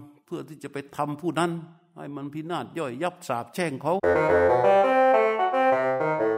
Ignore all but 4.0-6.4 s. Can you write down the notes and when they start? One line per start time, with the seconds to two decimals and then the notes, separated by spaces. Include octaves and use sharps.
4.03 F2
4.15 D#3
4.28 F2
4.49 B2
4.63 G3
4.83 C4
5.13 A3
5.39 F#4
5.53 C4
5.71 C3
6.00 D#3
6.18 A2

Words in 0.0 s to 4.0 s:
เพื่อที่จะไปทำผู้นั้นให้มันพินาศย่อยยับสาบแช่งเขา